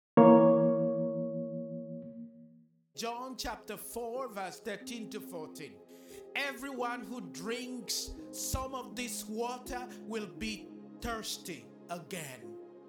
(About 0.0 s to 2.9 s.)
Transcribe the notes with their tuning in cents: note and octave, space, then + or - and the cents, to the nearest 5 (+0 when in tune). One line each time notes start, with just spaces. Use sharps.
E3 +0 A#3 +0 C#5 +0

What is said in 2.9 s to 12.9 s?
john chapter 4 verse 13 to 14 everyone who drinks some of this water will be thirsty again